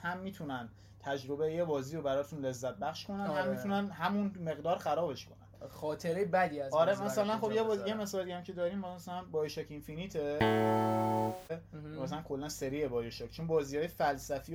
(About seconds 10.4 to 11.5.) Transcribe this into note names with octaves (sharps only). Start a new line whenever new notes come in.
A2 F#3 A4